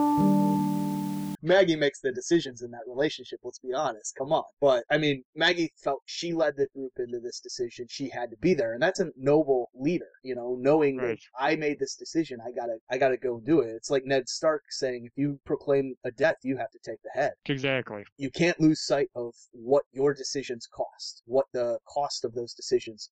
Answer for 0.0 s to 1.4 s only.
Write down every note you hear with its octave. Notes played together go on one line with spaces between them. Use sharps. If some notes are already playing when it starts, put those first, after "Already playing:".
Already playing: D4
D#3 G3 A#3
D#3 G3 A#3